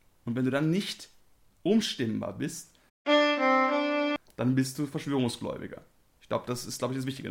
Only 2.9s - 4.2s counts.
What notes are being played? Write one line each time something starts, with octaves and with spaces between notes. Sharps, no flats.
D4
C4
D4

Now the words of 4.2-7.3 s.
dann bist du Verschwörungsgläubiger. Ich glaube, das ist, glaube ich, das Wichtige.